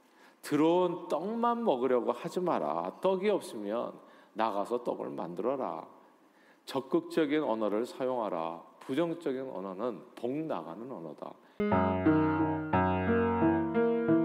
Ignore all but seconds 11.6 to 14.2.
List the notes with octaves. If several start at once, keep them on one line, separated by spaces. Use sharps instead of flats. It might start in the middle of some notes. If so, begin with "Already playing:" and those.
Already playing: G#3
F#2
D#3
D#3
F#2
A#3
E3
A#3
E3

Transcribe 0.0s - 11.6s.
들어온 떡만 먹으려고 하지 마라. 떡이 없으면 나가서 떡을 만들어라. 적극적인 언어를 사용하라. 부정적인 언어는 복 나가는 언어다.